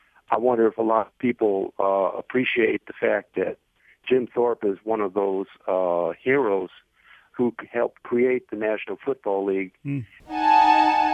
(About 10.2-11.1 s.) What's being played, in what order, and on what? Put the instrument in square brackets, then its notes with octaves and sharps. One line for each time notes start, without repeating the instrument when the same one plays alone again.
[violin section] D#4 F#5 G#5 A5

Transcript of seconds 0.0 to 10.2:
I wonder if a lot of people uh, appreciate the fact that Jim Thorpe is one of those uh, heroes who helped create the National Football League, Mm.